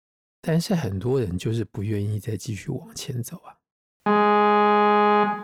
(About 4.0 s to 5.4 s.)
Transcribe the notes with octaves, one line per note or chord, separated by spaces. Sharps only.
G#3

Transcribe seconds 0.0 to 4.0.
但是很多人就是不愿意再继续往前走啊！